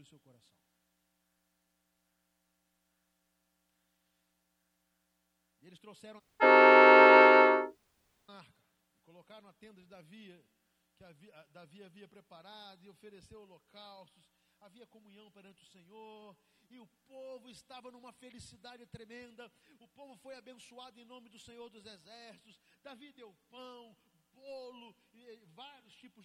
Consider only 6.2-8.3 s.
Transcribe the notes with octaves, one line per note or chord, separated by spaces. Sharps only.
C4 D#4 F#4 G4 A4 A#4